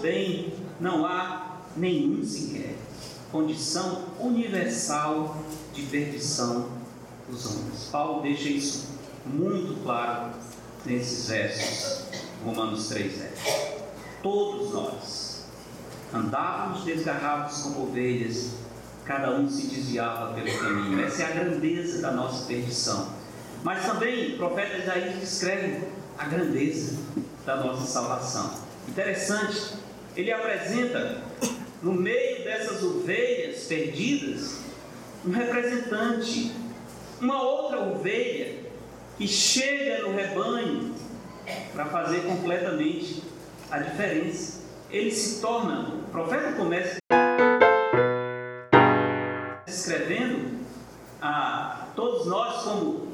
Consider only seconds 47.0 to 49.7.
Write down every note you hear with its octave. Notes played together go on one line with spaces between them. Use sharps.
B3 F4 G#5
B3 A4
A4 C5 F5
B2 B4
G2 B2 G#4 B4 G5 A#5